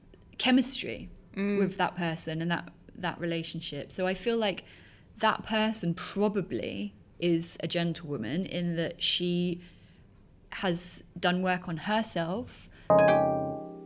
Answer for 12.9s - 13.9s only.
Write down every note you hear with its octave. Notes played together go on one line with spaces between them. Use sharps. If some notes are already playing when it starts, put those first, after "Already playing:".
Already playing: F2 C#3 G#3 D#4 A#4
G#5
G4 G5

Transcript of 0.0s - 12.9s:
chemistry with that person and that that relationship. So I feel like that person probably is a gentlewoman in that she has done work on herself